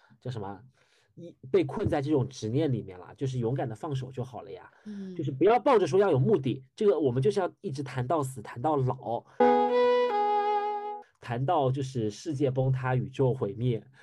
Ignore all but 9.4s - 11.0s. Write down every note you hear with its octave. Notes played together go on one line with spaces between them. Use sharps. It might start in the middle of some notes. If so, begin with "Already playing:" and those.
Already playing: B3 G#4
B4
G#4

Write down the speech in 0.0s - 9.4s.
叫什么。一被困在这种执念里面了，就是勇敢的放手就好了呀。嗯就是不要抱着说要有目的，这个我们就是要一直谈到死，谈到老，